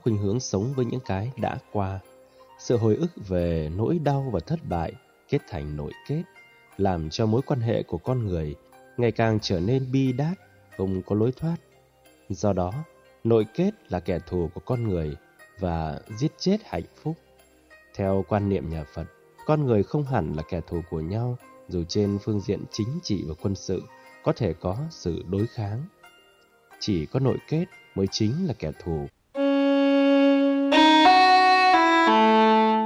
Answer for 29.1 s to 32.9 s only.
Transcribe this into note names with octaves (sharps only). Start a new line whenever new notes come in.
C#4
D#4
F#4
E4
A3